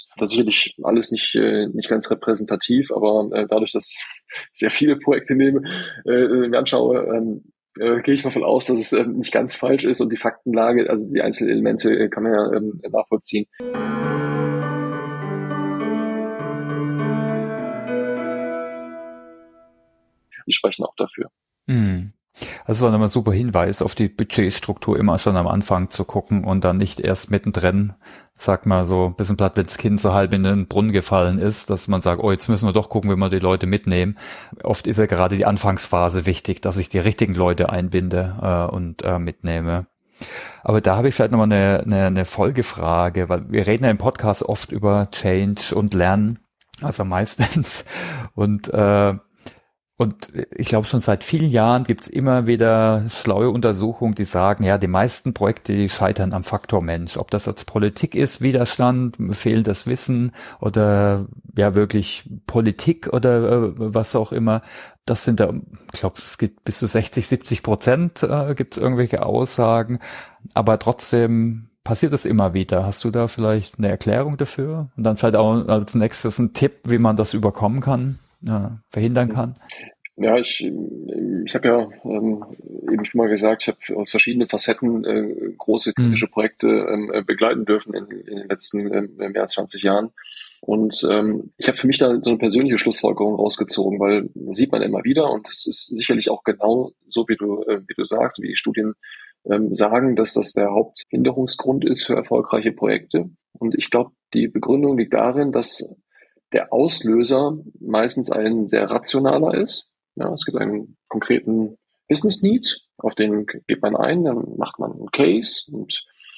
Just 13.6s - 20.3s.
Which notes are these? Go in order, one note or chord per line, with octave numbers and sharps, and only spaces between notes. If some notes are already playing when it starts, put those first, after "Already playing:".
Already playing: B3
D2
D3
B3
D4
D3
G3
D4
A3
E4
D3
D3
A3
E4
B2
B3
E4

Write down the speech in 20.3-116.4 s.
die sprechen auch dafür. Mhm. Das war nochmal super Hinweis, auf die Budgetstruktur immer schon am Anfang zu gucken und dann nicht erst mittendrin, sag mal so, ein bisschen platt, wenn das Kind so halb in den Brunnen gefallen ist, dass man sagt, oh, jetzt müssen wir doch gucken, wie wir die Leute mitnehmen. Oft ist ja gerade die Anfangsphase wichtig, dass ich die richtigen Leute einbinde äh, und äh, mitnehme. Aber da habe ich vielleicht nochmal eine, eine, eine Folgefrage, weil wir reden ja im Podcast oft über Change und Lernen, also meistens. Und äh, und ich glaube, schon seit vielen Jahren gibt es immer wieder schlaue Untersuchungen, die sagen, ja, die meisten Projekte die scheitern am Faktor Mensch. Ob das als Politik ist, Widerstand, fehlendes Wissen oder ja wirklich Politik oder äh, was auch immer. Das sind da, ich glaube, es gibt bis zu 60, 70 Prozent, äh, gibt es irgendwelche Aussagen. Aber trotzdem passiert das immer wieder. Hast du da vielleicht eine Erklärung dafür? Und dann vielleicht auch als nächstes ein Tipp, wie man das überkommen kann, äh, verhindern kann? Ja, ich, ich habe ja ähm, eben schon mal gesagt, ich habe aus verschiedenen Facetten äh, große kritische mhm. Projekte ähm, äh, begleiten dürfen in, in den letzten ähm, mehr als 20 Jahren. Und ähm, ich habe für mich da so eine persönliche Schlussfolgerung rausgezogen, weil das sieht man immer wieder und es ist sicherlich auch genau so, wie du, äh, wie du sagst, wie die Studien ähm, sagen, dass das der Haupthinderungsgrund ist für erfolgreiche Projekte. Und ich glaube, die Begründung liegt darin, dass der Auslöser meistens ein sehr rationaler ist. Ja, es gibt einen konkreten Business Need, auf den geht man ein, dann macht man einen Case und